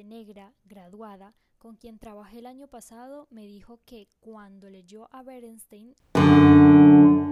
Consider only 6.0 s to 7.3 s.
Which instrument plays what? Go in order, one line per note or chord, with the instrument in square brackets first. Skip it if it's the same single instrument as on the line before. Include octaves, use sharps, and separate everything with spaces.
[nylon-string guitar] F#2 D3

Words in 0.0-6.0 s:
negra, graduada, con quien trabajé el año pasado, me dijo que cuando leyó a Bernstein